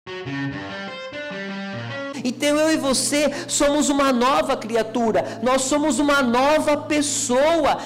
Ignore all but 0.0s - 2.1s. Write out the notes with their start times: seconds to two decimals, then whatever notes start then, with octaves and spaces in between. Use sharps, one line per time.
0.07 F#3
0.26 C#3
0.51 G2
0.69 G3
0.88 C5
1.13 D4
1.32 G3
1.50 G3
1.73 A#2
1.90 C#4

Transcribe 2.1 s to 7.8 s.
Então eu e você somos uma nova criatura. Nós somos uma nova pessoa.